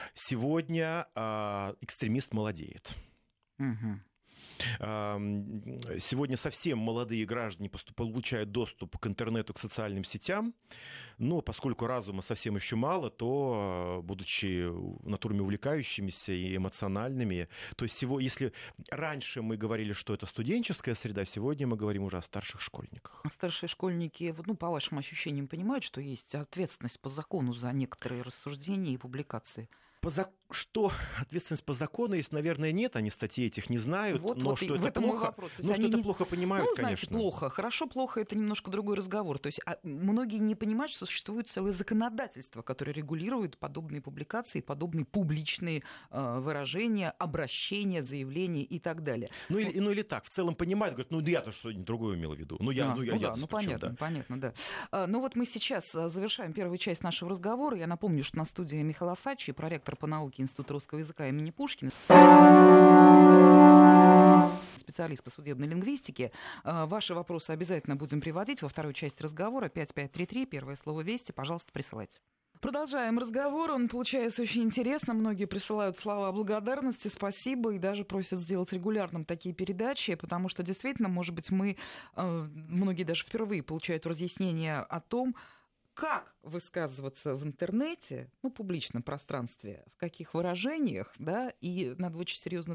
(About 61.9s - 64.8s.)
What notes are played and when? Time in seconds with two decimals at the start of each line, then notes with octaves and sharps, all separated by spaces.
62.10 F3 F#3 D4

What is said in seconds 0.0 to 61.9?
сегодня э, экстремист молодеет. Угу. Сегодня совсем молодые граждане получают доступ к интернету, к социальным сетям. Но поскольку разума совсем еще мало, то, будучи натурами увлекающимися и эмоциональными, то есть всего, если раньше мы говорили, что это студенческая среда, сегодня мы говорим уже о старших школьниках. А старшие школьники, ну, по вашим ощущениям, понимают, что есть ответственность по закону за некоторые рассуждения и публикации? По за... Что ответственность по закону есть, наверное, нет, они статьи этих не знают, вот, но вот что это плохо, вопрос. но что это не... плохо понимают, ну, знаете, конечно. плохо, хорошо, плохо, это немножко другой разговор. То есть а, многие не понимают, что существует целое законодательство, которое регулирует подобные публикации, подобные публичные э, выражения, обращения, заявления и так далее. Ну, вот. или, ну или так, в целом понимают, говорят, ну я-то что-нибудь другое имел в виду. Ну я, а, ну, я, ну, я да, ну понятно, да. понятно, да. А, ну вот мы сейчас завершаем первую часть нашего разговора. Я напомню, что на студии Михаил Асачи, проректор по науке Института русского языка имени Пушкина,